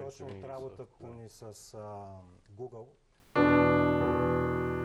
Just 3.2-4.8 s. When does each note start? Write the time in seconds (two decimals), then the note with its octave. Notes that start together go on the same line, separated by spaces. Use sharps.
3.36 E2 B2 D4
4.01 E2 B2